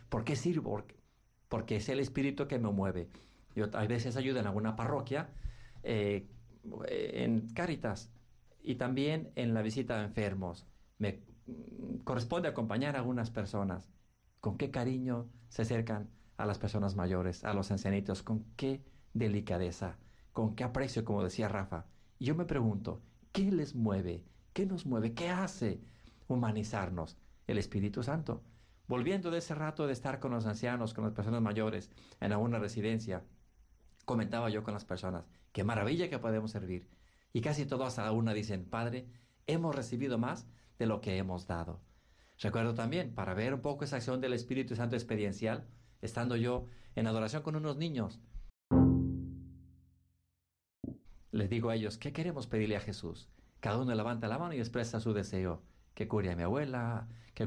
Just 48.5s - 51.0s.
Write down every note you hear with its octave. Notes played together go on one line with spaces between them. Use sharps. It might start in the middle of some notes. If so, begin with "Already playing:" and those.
C2 F2 C4